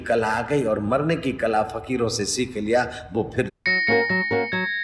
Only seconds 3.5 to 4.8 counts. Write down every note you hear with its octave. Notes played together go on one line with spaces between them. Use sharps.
F#3 A#6 C#7
A#3 C#4 F#4 A#4 A#6 C#7
F#3 A#6
A#3 C#4 F#4 A#4
F#3 G#6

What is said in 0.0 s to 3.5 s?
कला आ गई और मरने की कला फकीरों से सीख लिया, वो फिर